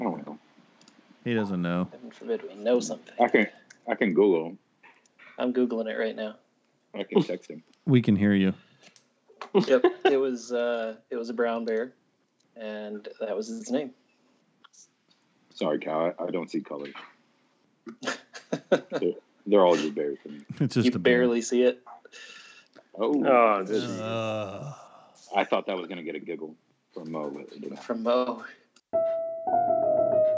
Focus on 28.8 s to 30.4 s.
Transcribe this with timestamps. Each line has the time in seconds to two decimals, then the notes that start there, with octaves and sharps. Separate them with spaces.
28.93 E5
29.47 F#5
29.53 F5
29.68 E5
29.82 D#5
29.97 E5
30.12 D#5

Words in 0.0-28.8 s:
don't know. He doesn't know. Heaven forbid we know something. I can I can Google. him. I'm googling it right now. I can text him. We can hear you. Yep, it was uh, it was a brown bear, and that was its name. Sorry, Cal. I, I don't see colors. They're, they're all just bears to me. It's just you a bear. barely see it. Oh, Oh, this Uh, I thought that was gonna get a giggle from Mo. but it didn't. From Mo.